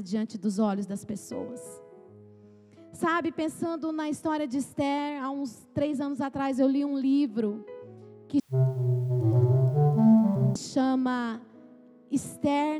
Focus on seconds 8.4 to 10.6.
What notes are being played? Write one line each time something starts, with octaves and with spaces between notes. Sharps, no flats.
C3
B2
B2
A2
B2
C3
D3
A3
G3
C3